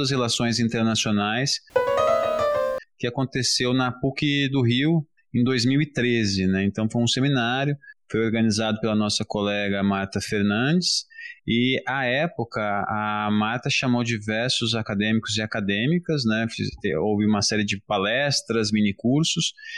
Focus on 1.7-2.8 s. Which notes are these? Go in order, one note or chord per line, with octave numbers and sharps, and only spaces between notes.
B4
C#5
D#5
E5
D#5
D5
C5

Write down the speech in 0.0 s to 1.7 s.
as Relações Internacionais